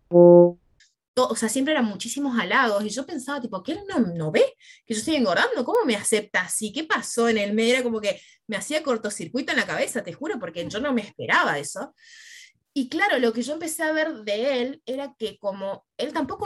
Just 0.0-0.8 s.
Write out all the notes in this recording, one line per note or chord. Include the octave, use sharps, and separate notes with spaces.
F3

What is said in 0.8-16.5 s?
o sea, siempre eran muchísimos halagos y yo pensaba, tipo, ¿qué él no, no ve que yo estoy engordando? ¿Cómo me acepta así? ¿Qué pasó en el medio? Era como que me hacía cortocircuito en la cabeza, te juro, porque yo no me esperaba eso. Y claro, lo que yo empecé a ver de él era que como él tampoco